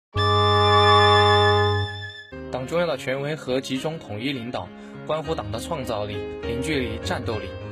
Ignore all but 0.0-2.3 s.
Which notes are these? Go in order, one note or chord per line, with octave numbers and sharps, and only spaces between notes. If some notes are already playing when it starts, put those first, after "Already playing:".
G2 G#3 D6 A6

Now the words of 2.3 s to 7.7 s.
党中央的权威和集中统一领导，关乎党的创造力、凝聚力、战斗力，